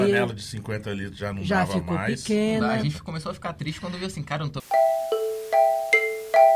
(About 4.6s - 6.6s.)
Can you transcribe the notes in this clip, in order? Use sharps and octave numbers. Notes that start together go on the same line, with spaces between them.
E5 G5
A4
E5 G5
A4 C7
E5 G5